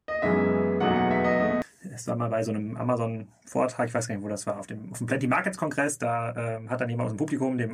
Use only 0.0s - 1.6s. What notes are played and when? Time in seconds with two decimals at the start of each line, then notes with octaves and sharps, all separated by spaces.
0.08 D#5
0.22 F#2 C#3 E3 G#3 B3 E5
0.80 E2 B2 F#3 A3 D#4 F#5
0.96 F#5
1.11 E5
1.24 D#5
1.40 B2 A3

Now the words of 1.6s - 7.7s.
es war mal bei so einem Amazon-Vortrag, ich weiß gar nicht, wo das war, auf dem, auf dem Plenty Markets Kongress, da äh, hat dann jemand aus dem Publikum dem